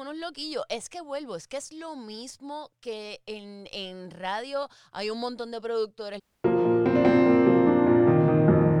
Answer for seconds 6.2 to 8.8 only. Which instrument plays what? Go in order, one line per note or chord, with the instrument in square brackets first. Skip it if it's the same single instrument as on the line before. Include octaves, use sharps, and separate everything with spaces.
[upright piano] F3 [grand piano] A#3
[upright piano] A#2
[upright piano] F3 [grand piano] C4
[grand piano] D4
[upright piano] F3 [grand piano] C4
[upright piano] A#3
F3
D4
A#2
D#3
D#3
F2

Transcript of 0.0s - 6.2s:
unos loquillos. Es que vuelvo, es que es lo mismo que en, en radio hay un montón de productores